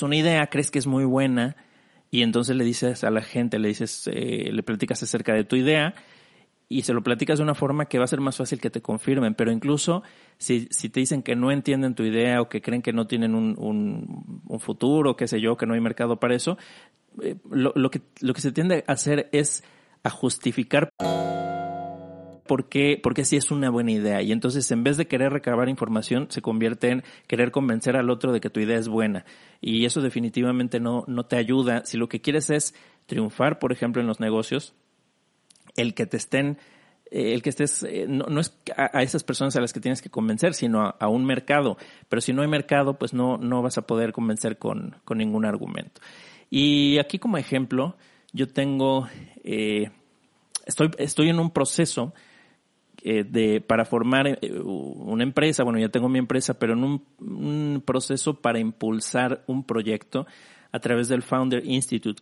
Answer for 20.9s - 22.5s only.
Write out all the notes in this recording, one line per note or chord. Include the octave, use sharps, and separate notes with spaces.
F#2 E3 F5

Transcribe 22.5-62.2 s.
por qué, por qué sí es una buena idea. Y entonces, en vez de querer recabar información, se convierte en querer convencer al otro de que tu idea es buena. Y eso definitivamente no, no te ayuda. Si lo que quieres es triunfar, por ejemplo, en los negocios, el que te estén eh, el que estés, eh, no, no, es a, esas personas a las que tienes que convencer, sino a, un mercado. Pero si no hay mercado, pues no, no vas a poder convencer con, con ningún argumento. Y aquí como ejemplo, yo tengo, eh, estoy, estoy en un proceso eh, de, para formar una empresa, bueno, ya tengo mi empresa, pero en un, un proceso para impulsar un proyecto a través del Founder Institute,